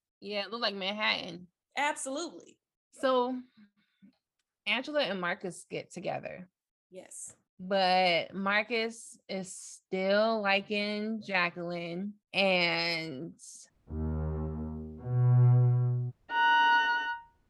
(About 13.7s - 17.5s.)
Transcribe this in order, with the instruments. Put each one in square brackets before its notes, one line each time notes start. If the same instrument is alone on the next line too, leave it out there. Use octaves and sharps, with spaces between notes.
[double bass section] D#2
B2
[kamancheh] A#5 F#6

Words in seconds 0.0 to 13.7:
Yeah, it looked like Manhattan. Absolutely. So Angela and Marcus get together, Yes. But Marcus is still liking Jacqueline. And